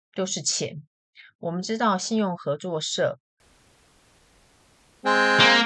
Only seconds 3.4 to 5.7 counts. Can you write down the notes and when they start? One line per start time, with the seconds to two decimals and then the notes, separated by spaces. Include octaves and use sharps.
5.05 G#3 C4
5.40 A#3